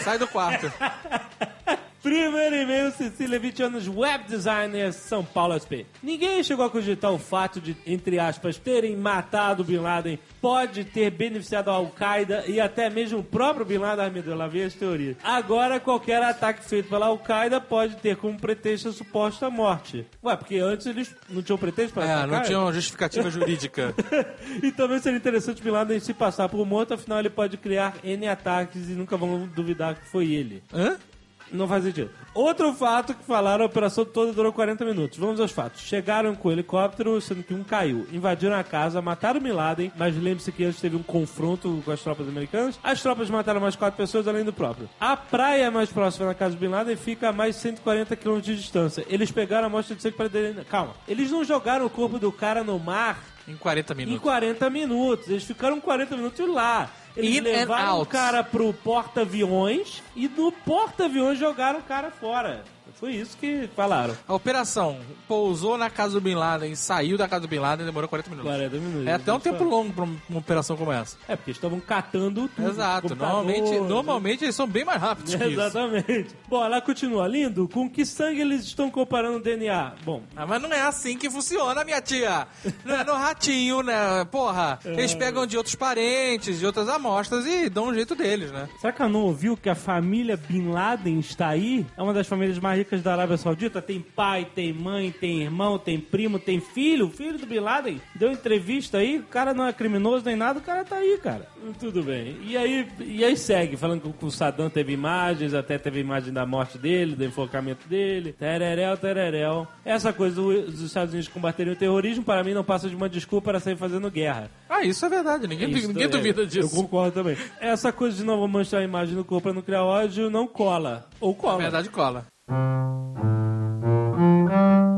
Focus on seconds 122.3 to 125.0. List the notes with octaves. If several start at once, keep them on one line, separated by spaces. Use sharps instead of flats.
C3
A2
A#2
F3
G3